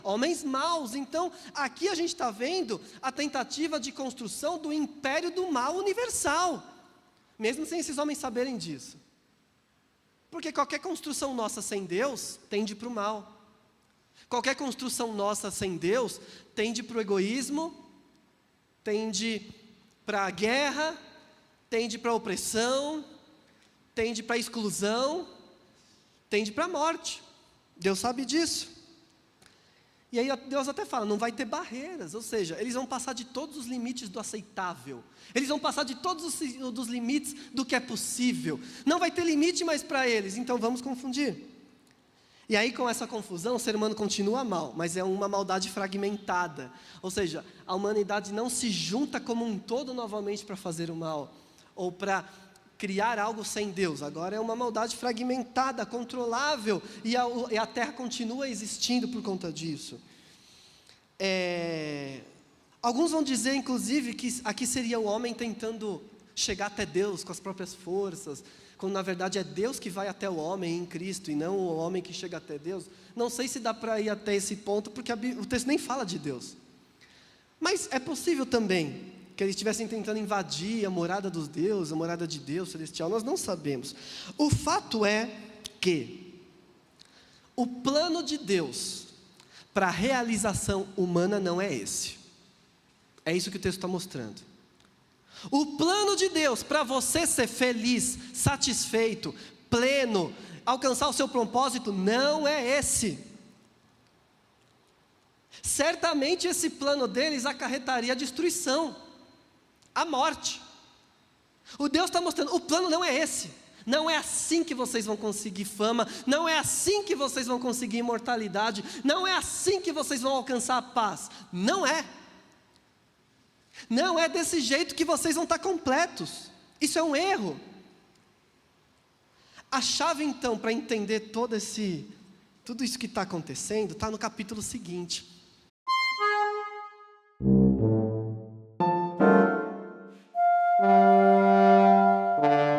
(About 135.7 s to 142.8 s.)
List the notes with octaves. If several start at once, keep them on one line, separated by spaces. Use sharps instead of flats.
C6
G#4
C2
A2
F3 A5
G3 A3 C#4 D#4 F4 F#4 A4 A#4
F5
G3
D3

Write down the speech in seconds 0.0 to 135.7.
Homens maus. Então, aqui a gente está vendo a tentativa de construção do império do mal universal, mesmo sem esses homens saberem disso. Porque qualquer construção nossa sem Deus tende para o mal. Qualquer construção nossa sem Deus tende para o egoísmo, tende para a guerra, tende para a opressão, tende para a exclusão, tende para a morte. Deus sabe disso. E aí Deus até fala, não vai ter barreiras, ou seja, eles vão passar de todos os limites do aceitável. Eles vão passar de todos os dos limites do que é possível. Não vai ter limite mais para eles, então vamos confundir. E aí, com essa confusão, o ser humano continua mal, mas é uma maldade fragmentada. Ou seja, a humanidade não se junta como um todo novamente para fazer o mal, ou para criar algo sem Deus. Agora é uma maldade fragmentada, controlável, e a, e a terra continua existindo por conta disso. É... Alguns vão dizer, inclusive, que aqui seria o homem tentando chegar até Deus com as próprias forças, quando na verdade é Deus que vai até o homem em Cristo e não o homem que chega até Deus. Não sei se dá para ir até esse ponto, porque o texto nem fala de Deus. Mas é possível também que eles estivessem tentando invadir a morada dos deuses, a morada de Deus celestial, nós não sabemos. O fato é que o plano de Deus para a realização humana não é esse. É isso que o texto está mostrando. O plano de Deus para você ser feliz, satisfeito, pleno, alcançar o seu propósito não é esse. Certamente esse plano deles acarretaria a destruição, a morte. O Deus está mostrando, o plano não é esse. Não é assim que vocês vão conseguir fama, não é assim que vocês vão conseguir imortalidade, não é assim que vocês vão alcançar a paz. Não é. Não é desse jeito que vocês vão estar completos. Isso é um erro. A chave então para entender todo esse, tudo isso que está acontecendo está no capítulo seguinte.